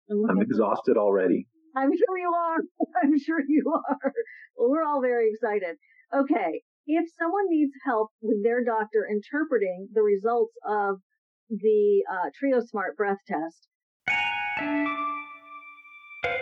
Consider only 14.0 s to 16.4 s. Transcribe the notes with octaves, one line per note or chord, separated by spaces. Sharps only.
F#5 G#5 A#5
D4 E5 A5
D6
B4 C5 F5 F#5